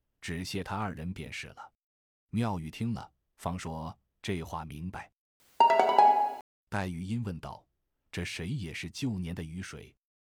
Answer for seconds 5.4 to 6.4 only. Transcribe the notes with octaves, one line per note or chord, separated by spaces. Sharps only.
A#5
E5
F#5
B5
G#5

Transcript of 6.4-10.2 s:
黛玉因问道：“这谁也是旧年的雨水？”